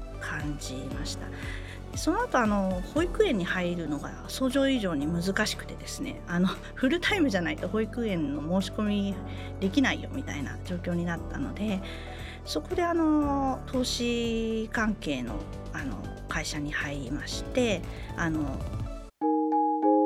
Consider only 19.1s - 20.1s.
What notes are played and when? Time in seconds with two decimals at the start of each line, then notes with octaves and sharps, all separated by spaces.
19.21 D#4 A#4 G#5
19.52 G#5
19.82 D#4 G#4 C5 G#5